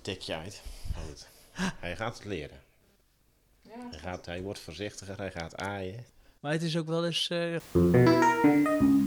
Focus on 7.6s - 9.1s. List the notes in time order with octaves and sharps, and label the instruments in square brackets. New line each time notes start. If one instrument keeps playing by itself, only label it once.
[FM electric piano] F2
B2
E4
A#4
D3
D#5
C#2